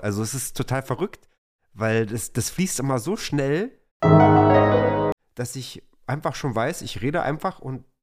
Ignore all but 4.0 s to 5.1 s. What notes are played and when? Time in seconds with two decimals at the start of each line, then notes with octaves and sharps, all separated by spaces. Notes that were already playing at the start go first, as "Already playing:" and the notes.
4.02 G#1 G#2 D#3 E5
4.20 F#5
4.36 E5
4.50 C#5
4.54 D#5
4.71 B4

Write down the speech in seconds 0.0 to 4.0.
Also es ist total verrückt, weil das, das fließt immer so schnell,